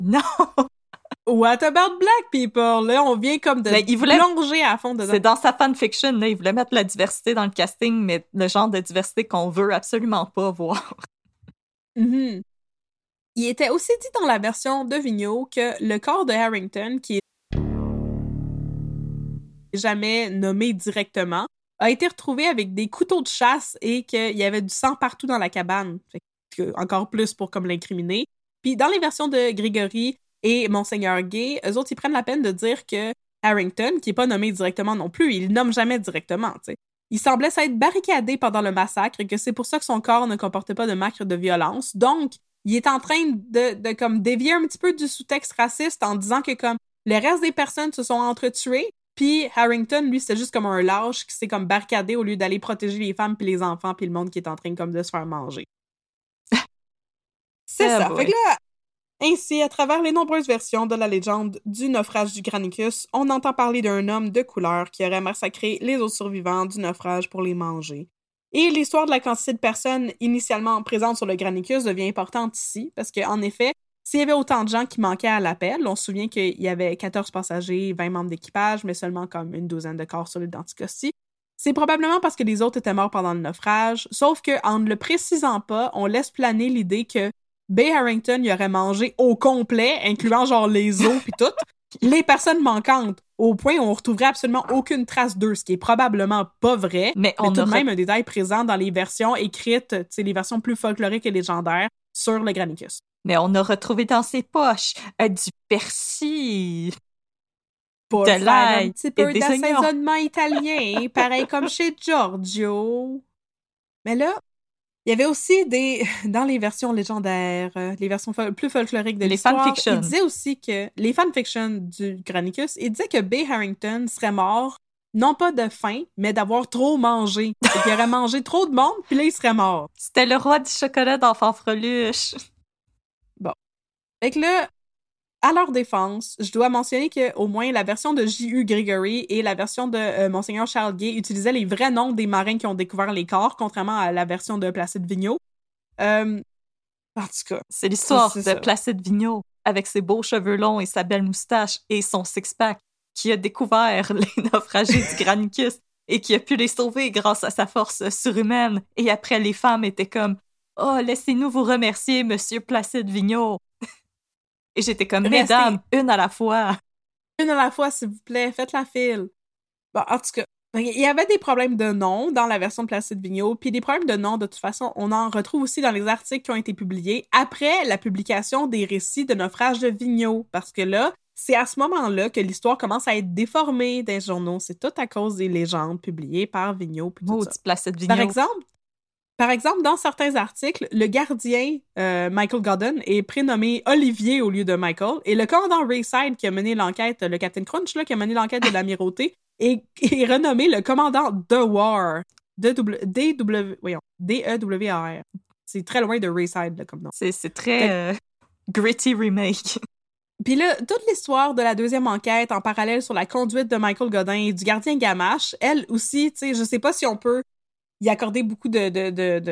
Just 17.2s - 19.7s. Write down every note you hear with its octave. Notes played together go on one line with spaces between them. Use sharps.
D1 D2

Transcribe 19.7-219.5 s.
est jamais nommé directement, a été retrouvé avec des couteaux de chasse et qu'il y avait du sang partout dans la cabane. Encore plus pour comme l'incriminer. Puis dans les versions de Grégory et Monseigneur Gay, eux autres, ils prennent la peine de dire que Harrington, qui est pas nommé directement non plus, il nomme jamais directement. Il semblait s'être barricadé pendant le massacre et que c'est pour ça que son corps ne comportait pas de marque de violence. Donc, il est en train de, de comme dévier un petit peu du sous-texte raciste en disant que comme le reste des personnes se sont entretuées, puis Harrington, lui, c'était juste comme un lâche qui s'est comme barricadé au lieu d'aller protéger les femmes puis les enfants puis le monde qui est en train comme de se faire manger. C'est Ah ça. boy. Fait que là, ainsi, à travers les nombreuses versions de la légende du naufrage du Granicus, on entend parler d'un homme de couleur qui aurait massacré les autres survivants du naufrage pour les manger. Et l'histoire de la quantité de personnes initialement présentes sur le Granicus devient importante ici, parce qu'en effet, s'il y avait autant de gens qui manquaient à l'appel, on se souvient qu'il y avait 14 passagers, 20 membres d'équipage, mais seulement comme une douzaine de corps sur l'île d'Anticosti. C'est probablement parce que les autres étaient morts pendant le naufrage, sauf que en ne le précisant pas, on laisse planer l'idée que Bay Harrington y aurait mangé au complet, incluant genre les os puis tout, les personnes manquantes, au point où on retrouverait absolument aucune trace d'eux, ce qui est probablement pas vrai, Mais mais on tout de aurait- même un détail présent dans les versions écrites, les versions plus folkloriques et légendaires sur le Granicus. Mais on a retrouvé dans ses poches euh, du persil. Pour De l'ail un petit peu d'assaisonnement italien, pareil comme chez Giorgio. Mais là, il y avait aussi des dans les versions légendaires, euh, les versions fol- plus folkloriques de Les l'histoire. fanfictions. Il disait aussi que les fanfictions du Granicus, il disait que Bay Harrington serait mort non pas de faim, mais d'avoir trop mangé. Il aurait mangé trop de monde, puis là il serait mort. C'était le roi du chocolat d'enfant freluche. Fait que là, à leur défense, je dois mentionner que au moins la version de J.U. Gregory et la version de euh, Monseigneur Charles Gay utilisaient les vrais noms des marins qui ont découvert les corps, contrairement à la version de Placide Vigneault. Euh, en tout cas. C'est l'histoire de ça. Placide Vigneault, avec ses beaux cheveux longs et sa belle moustache et son six-pack, qui a découvert les naufragés du Granicus et qui a pu les sauver grâce à sa force surhumaine. Et après, les femmes étaient comme «Oh, laissez-nous vous remercier, Monsieur Placide Vigneault.» Et j'étais comme «Restez- Mesdames, une à la fois. Une à la fois, s'il vous plaît, faites la file. Bon, en tout cas, il y avait des problèmes de nom dans la version de Placide Vigneault, puis des problèmes de nom, de toute façon, on en retrouve aussi dans les articles qui ont été publiés après la publication des récits de naufrage de Vigneault, parce que là, c'est à ce moment-là que l'histoire commence à être déformée les journaux. C'est tout à cause des légendes publiées par Vigneault. puis» tout ça. Placide Vigneault. Par exemple, par exemple, dans certains articles, le gardien euh, Michael Godden est prénommé Olivier au lieu de Michael, et le commandant Rayside qui a mené l'enquête, le Captain Crunch là, qui a mené l'enquête de l'amirauté, est, est renommé le commandant DeWar. D-W, voyons, D-E-W-A-R. C'est très loin de Rayside là, comme nom. C'est c'est très euh, gritty remake. Puis là, toute l'histoire de la deuxième enquête en parallèle sur la conduite de Michael Godin et du gardien Gamache, elle aussi, tu sais, je sais pas si on peut y accorder beaucoup de,